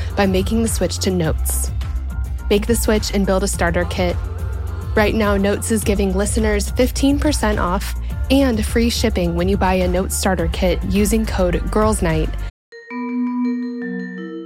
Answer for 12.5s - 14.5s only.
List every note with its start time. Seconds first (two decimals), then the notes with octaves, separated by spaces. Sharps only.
12.72 A#4
12.90 B3
13.09 B3
13.27 B3
13.45 A#4
13.63 A#4
13.82 F#3
14.00 A#4
14.18 E4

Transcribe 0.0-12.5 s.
by making the switch to Notes. Make the switch and build a starter kit. Right now, Notes is giving listeners 15% off and free shipping when you buy a Notes starter kit using code GIRLSNIGHT